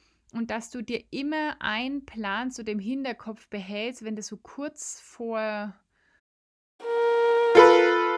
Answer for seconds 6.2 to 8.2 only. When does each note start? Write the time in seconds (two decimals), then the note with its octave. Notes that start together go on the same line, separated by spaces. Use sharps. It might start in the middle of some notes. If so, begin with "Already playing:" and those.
6.85 A#4
7.55 F4 A4 B4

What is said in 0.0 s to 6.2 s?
und dass du dir immer einen Plan zu dem Hinterkopf behältst, wenn das so kurz vor